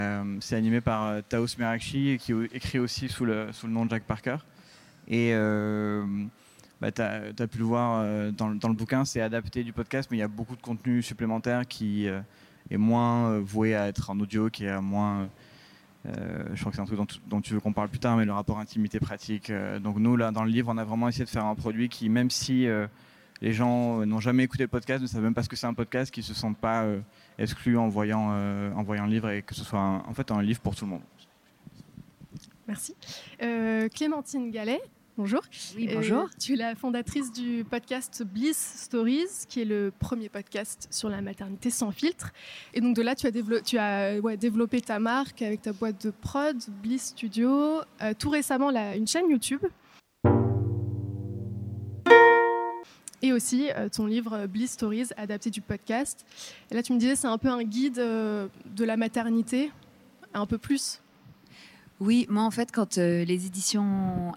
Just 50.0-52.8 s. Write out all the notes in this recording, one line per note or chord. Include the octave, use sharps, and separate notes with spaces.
G2 A#2
F4 A#4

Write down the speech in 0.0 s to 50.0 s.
C'est animé par Taos Merakchi qui écrit aussi sous le, nom de Jack Parker. Et bah, tu as, pu le voir dans, le- bouquin, c'est adapté du podcast, mais il y a beaucoup de contenu supplémentaire qui est moins voué à être en audio, qui est moins. Euh, je crois que c'est un truc dont, tu- veux qu'on parle plus tard, mais le rapport intimité-pratique. euh, donc nous, là, dans le livre, on a vraiment essayé de faire un produit qui, même si euh, les gens n'ont jamais écouté le podcast, ne savent même pas ce que c'est un podcast, qui se sentent pas exclus en voyant, en voyant le livre et que ce soit en fait un livre pour tout le monde. Merci. Clémentine Gallet, bonjour. Oui, Euh, bonjour. tu es la fondatrice du podcast Bliss Stories, qui est le premier podcast sur la maternité sans filtre. Et donc de là, tu as, dévelop- tu as ouais, développé ta marque avec ta boîte de prod, Bliss Studio, euh, tout récemment une chaîne YouTube.